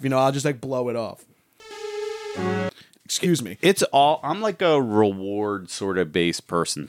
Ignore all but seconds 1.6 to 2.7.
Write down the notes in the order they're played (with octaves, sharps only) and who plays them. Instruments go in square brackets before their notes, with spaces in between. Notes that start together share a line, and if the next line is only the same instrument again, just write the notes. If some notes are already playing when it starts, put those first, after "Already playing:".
Already playing: [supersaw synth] A4
G#4
A4
[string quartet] G#2 F#3 C#4 [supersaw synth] G#4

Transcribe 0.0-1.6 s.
You know, I'll just like blow it off.